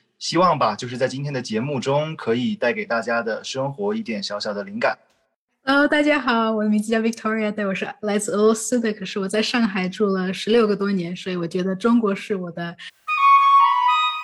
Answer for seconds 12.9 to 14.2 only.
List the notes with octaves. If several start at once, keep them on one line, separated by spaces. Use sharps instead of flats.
D#6
C#6
C#6
A#5
B5
D#6